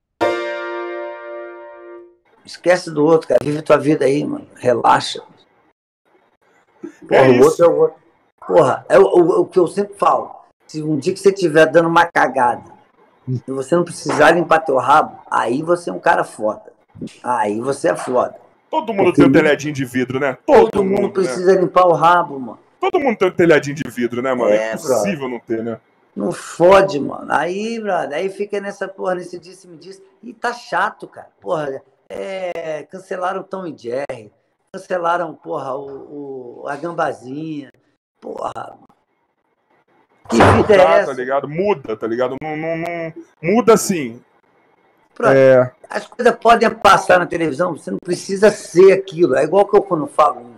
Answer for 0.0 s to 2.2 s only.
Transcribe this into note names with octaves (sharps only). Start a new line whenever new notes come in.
F4 A#4 C5 D5 F5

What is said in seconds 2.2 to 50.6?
Esquece do outro, cara. Vive tua vida aí, mano. Relaxa. Porra, É o outro é o outro. Porra, é o, o- o que eu sempre falo. Se um dia que você estiver dando uma cagada e você não precisar limpar teu rabo, aí você é um cara foda. Aí você é foda. Todo mundo Porque tem um telhadinho de vidro, né? Todo, Todo mundo mundo, né? precisa limpar o rabo, mano. Todo mundo tem um telhadinho de vidro, né, mano? É, É, impossível não ter, né? Não fode, mano. Aí, brother, aí fica nessa porra, nesse disse me disse. E tá chato, cara. Porra, é, cancelaram o Tom e Jerry. Cancelaram, porra, o, o- a gambazinha. Porra. Que vida é Tá, tá essa? ligado? Muda, tá ligado? Não, não, não- Muda assim. Brother, É, As coisas podem passar na televisão, você não precisa ser aquilo. É igual que eu quando falo